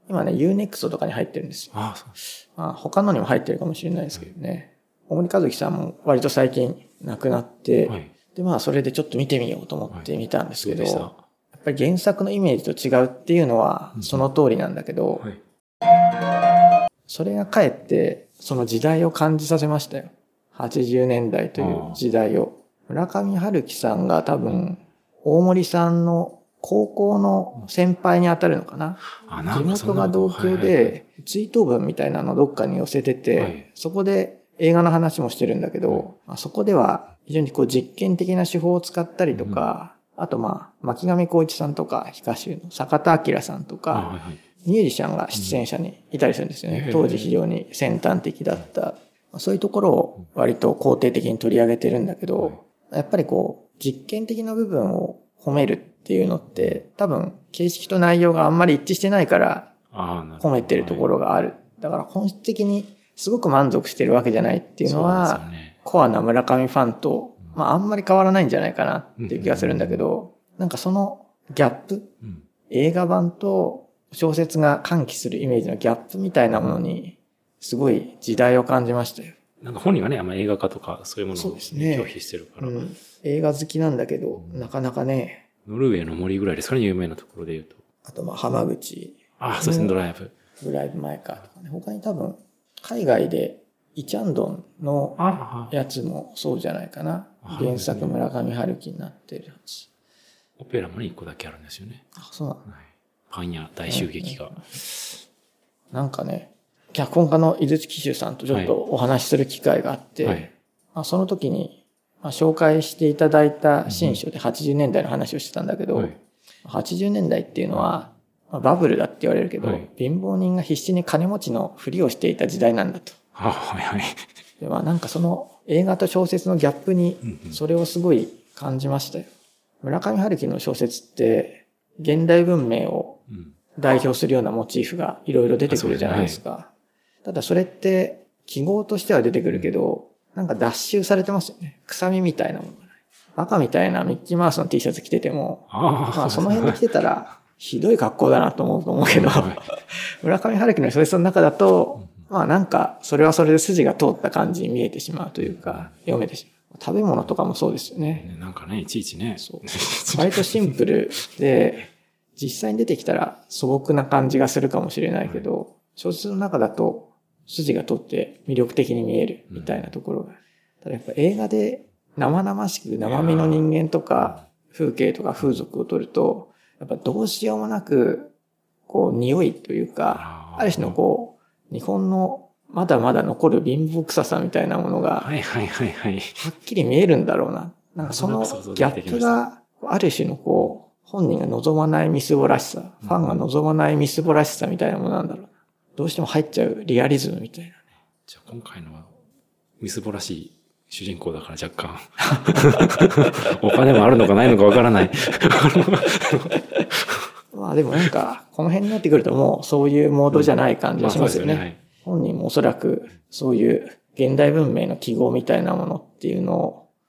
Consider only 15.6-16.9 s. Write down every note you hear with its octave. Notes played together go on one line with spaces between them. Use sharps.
A#2 F3 A#3 F5
A#2 F3 A#3
C#5
D#5
F#2 F3 A#3 F5
F5
D#5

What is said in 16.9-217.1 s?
それがかえってその時代を感じさせましたよ。80年代という時代を。村上春樹さんが多分、大森さんの高校の先輩に当たるのかな？あ、な地元が同郷はいはいはいで、追悼文みたいなのをどっかに寄せてて、はいそこで映画の話もしてるんだけど、まあそこでは非常にこう実験的な手法を使ったりとか、あとまあ、巻上光一さんとか、ヒカシュの坂田明さんとか。ミュージシャンが出演者にいたりするんですよね。うん当時非常に先端的だった。まあそういうところを割と肯定的に取り上げてるんだけど、やっぱりこう、実験的な部分を褒めるっていうのって、多分、形式と内容があんまり一致してないから褒めてるところがある。だから本質的にすごく満足してるわけじゃないっていうのは、ね。コアな村上ファンと、まああんまり変わらないんじゃないかなっていう気がするんだけど、なんかそのギャップ、うん。映画版と小説が喚起するイメージのギャップみたいなものに、すごい時代を感じましたよ。なんか本人はね、あんま映画化とかそういうものをね拒否してるから、うん、映画好きなんだけど、なかなかね、ノルウェーの森ぐらいですかね、有名なところで言うと。あとまあ浜口、ああ、そうですね、ドライブ。ドライブ・マイ・カーとかね、他に多分、海外でイチャンドンのやつもそうじゃないかな。あ原作村上春樹になってるやつ。オペラもね、一個だけあるんですよね。あ、そうなのはい。パン屋大襲撃が。なんかね、脚本家の井筒紀州さんとちょっとお話しする機会があって、はい。まあ、その時に、まあ、紹介していただいた新書で80年代の話をしてたんだけど、はい 80年代っていうのは、まあバブルだって言われるけど、はい貧乏人が必死に金持ちのふりをしていた時代なんだと。はいはい。でまあ、なんかその映画と小説のギャップにそれをすごい感じましたよ。村上春樹の小説って現代文明をうん。代表するようなモチーフがいろいろ出てくるじゃないですか。ただそれって記号としては出てくるけど、なんか脱臭されてますよね。臭みみたいなものがない。バカみたいなミッキーマウスの T シャツ着てても、ああ、まあその辺で着てたら ひどい格好だなと思うと思うけど、はい 村上春樹の小説の中だと、まあなんかそれはそれで筋が通った感じに見えてしまうというか、読めてしまう。食べ物とかもそうですよね。ねなんかね、いちいちね。そう割とシンプルで、実際に出てきたら素朴な感じがするかもしれないけど、小説の中だと筋が通って魅力的に見えるみたいなところが。ただやっぱ映画で生々しく生身の人間とか風景とか風俗を撮ると、やっぱどうしようもなく、こう匂いというか、ある種のこう、日本のまだまだ残る貧乏臭さみたいなものが、はいはいはいはい。はっきり見えるんだろうな。なんかそのギャップが、ある種のこう、本人が望まないみすぼらしさ、ファンが望まないみすぼらしさみたいなものなんだろうな。どうしても入っちゃうリアリズムみたいなね。じゃあ今回のは、みすぼらしい主人公だから若干。お金もあるのかないのかわからない。まあでもなんか、この辺になってくるともうそういうモードじゃない感じがしますよね。はい本人もおそらくそういう現代文明の記号みたいなものっていうのを